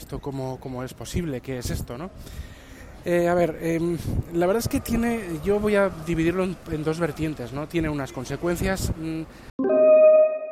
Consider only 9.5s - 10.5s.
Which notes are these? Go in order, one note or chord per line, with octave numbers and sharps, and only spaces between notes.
C4
G4
D#5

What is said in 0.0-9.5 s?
¿Esto cómo, cómo es posible? ¿Qué es esto? ¿no? Eh, a ver, em, la verdad es que tiene, yo voy a dividirlo en, dos vertientes, ¿no? Tiene unas consecuencias mm,